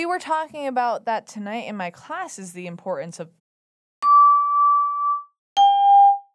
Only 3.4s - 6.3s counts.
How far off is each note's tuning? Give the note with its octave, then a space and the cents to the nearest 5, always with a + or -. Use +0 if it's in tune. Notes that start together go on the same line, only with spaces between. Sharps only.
D6 -25
G5 +35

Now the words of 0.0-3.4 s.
were talking about that tonight in my class is the importance of